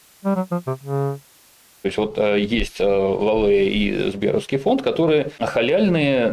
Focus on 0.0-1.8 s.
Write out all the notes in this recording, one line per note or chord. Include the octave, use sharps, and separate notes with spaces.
G3
F#3
F3
C3
C#3